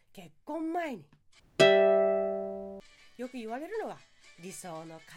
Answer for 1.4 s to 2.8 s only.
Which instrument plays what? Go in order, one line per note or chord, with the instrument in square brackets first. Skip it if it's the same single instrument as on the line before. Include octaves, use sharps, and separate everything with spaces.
[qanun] G3 E5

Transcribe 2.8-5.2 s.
よく言われるのは理想の